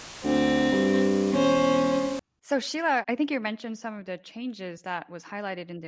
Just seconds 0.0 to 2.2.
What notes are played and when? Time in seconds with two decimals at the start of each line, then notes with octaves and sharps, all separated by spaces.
0.24 D2 C4
0.71 G2
1.32 E1 C#4 C5